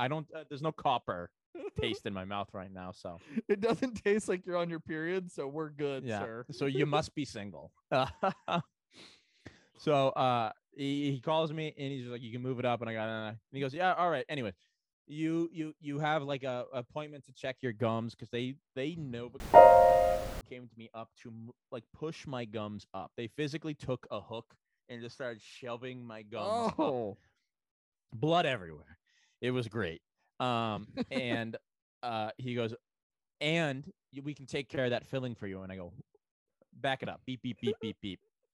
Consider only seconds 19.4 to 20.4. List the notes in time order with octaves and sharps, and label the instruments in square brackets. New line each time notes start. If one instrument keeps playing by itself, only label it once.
[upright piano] C5 C#5 D#5 F5 A#5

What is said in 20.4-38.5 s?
came to me up to like push my gums up. They physically took a hook and just started shoving my gums up Oh, blood everywhere. It was great. Um, and uh, he goes, and we can take care of that filling for you. And I go, back it up, beep beep beep beep beep.